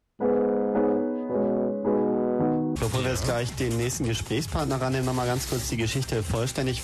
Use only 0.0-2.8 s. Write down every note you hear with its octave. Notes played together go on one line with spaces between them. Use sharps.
G#2 B3 G#4 B4
B3 D#4 G#4 C#5
B2 G#3 C#4 B4
B2 G#3 D#4 G#4 B4
D#3 B3 F#4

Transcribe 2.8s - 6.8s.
Bevor ja. wir jetzt gleich den nächsten Gesprächspartner rannehmen, nochmal ganz kurz die Geschichte vollständig.